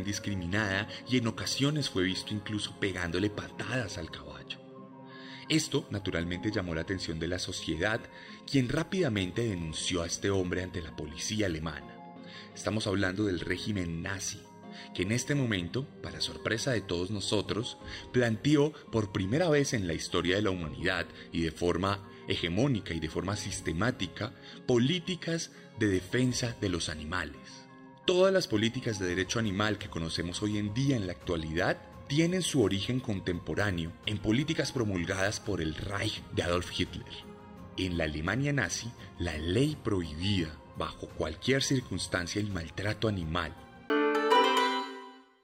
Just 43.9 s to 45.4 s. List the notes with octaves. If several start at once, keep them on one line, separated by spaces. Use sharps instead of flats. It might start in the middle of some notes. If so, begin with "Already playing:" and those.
Already playing: A3 D4
A4
C4 G4 B4
C5
B4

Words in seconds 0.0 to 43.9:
indiscriminada y en ocasiones fue visto incluso pegándole patadas al caballo. Esto naturalmente llamó la atención de la sociedad, quien rápidamente denunció a este hombre ante la policía alemana. Estamos hablando del régimen nazi, que en este momento, para sorpresa de todos nosotros, planteó por primera vez en la historia de la humanidad y de forma hegemónica y de forma sistemática políticas de defensa de los animales. Todas las políticas de derecho animal que conocemos hoy en día en la actualidad tienen su origen contemporáneo en políticas promulgadas por el Reich de Adolf Hitler. En la Alemania nazi, la ley prohibía bajo cualquier circunstancia el maltrato animal